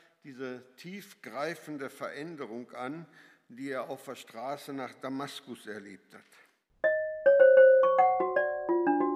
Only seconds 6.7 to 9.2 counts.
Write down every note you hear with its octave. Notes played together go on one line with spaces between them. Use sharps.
D#5
C#5
C5
C5
C#6
F#5
F#4
D5
F4
D4
F#4